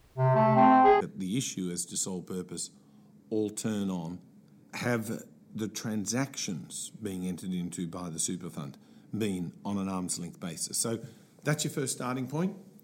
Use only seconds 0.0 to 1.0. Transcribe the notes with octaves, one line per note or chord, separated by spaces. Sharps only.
C3
A3
C4
G#4